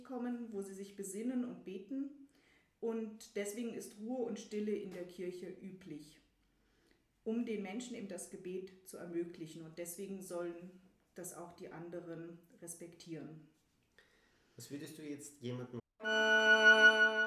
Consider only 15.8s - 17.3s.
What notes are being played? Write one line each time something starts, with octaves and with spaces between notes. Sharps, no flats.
A3 F#6